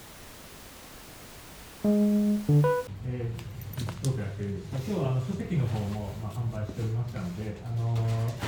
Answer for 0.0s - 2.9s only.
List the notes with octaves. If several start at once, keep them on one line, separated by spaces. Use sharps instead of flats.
G#3
D3
B4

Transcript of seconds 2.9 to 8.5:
えー、ブックトークをやってるんですが、今日はあの書籍の方も、まあ、販売しておりましたので、あの